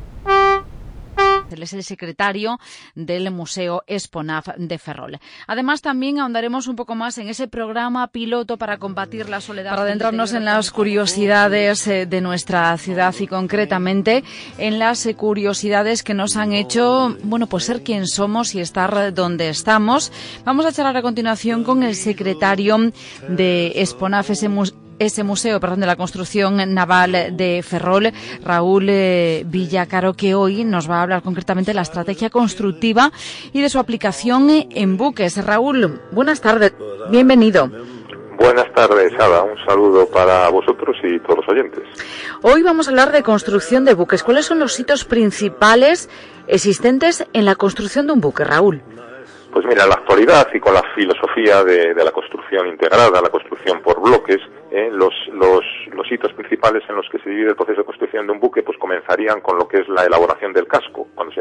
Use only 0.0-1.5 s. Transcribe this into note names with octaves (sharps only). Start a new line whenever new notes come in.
G4
G4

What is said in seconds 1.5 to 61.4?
Él es el secretario del Museo Esponaf de Ferrol. Además, también ahondaremos un poco más en ese programa piloto para combatir la soledad. Para adentrarnos en las curiosidades eh, de nuestra ciudad y concretamente en las curiosidades que nos han hecho, bueno, pues ser quien somos y estar donde estamos. Vamos a charlar a continuación con el secretario de Esponaf, ese, museo perdón, de la construcción naval de Ferrol, Raúl eh, Villacaro, que hoy nos va a hablar concretamente de la estrategia constructiva y de su aplicación en buques. Raúl, buenas tardes, bienvenido. Buenas tardes, Ada. Un saludo para vosotros y todos los oyentes. Hoy vamos a hablar de construcción de buques. ¿Cuáles son los hitos principales existentes en la construcción de un buque, Raúl? Pues mira, en la actualidad y con la filosofía de, la construcción integrada, la construcción por bloques, eh, los, los, los, hitos principales en los que se divide el proceso de construcción de un buque pues comenzarían con lo que es la elaboración del casco, cuando se